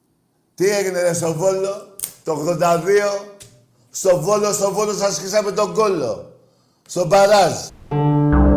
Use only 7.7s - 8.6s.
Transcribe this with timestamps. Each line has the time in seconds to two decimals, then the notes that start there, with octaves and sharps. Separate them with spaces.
7.91 D3
8.32 C2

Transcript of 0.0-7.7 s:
Τι έγινε, ρε, στο Βόλο, το 82. Στο Βόλο, στο Βόλο σας σκίσαμε τον κόλλο. Στο Παράζ.